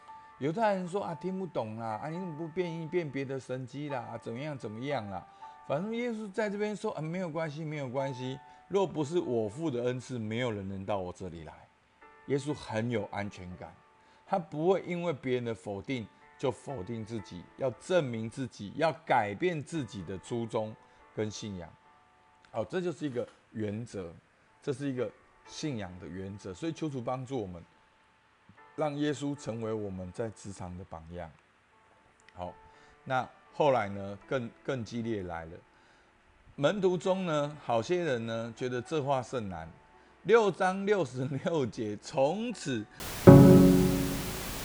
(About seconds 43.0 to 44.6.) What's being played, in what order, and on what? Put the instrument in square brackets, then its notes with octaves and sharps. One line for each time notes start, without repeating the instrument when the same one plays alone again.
[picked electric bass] A1 C#3 F#3